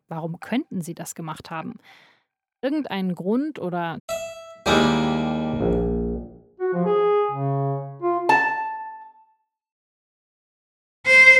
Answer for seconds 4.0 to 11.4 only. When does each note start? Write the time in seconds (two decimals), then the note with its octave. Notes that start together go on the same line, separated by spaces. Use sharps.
4.09 E5
4.66 D#2 G3 G#3 A#3 E4 G4
5.61 A#1
6.60 F#4
6.73 F3
6.85 G#4
7.31 C#3
8.02 F4
8.29 A5
11.07 C5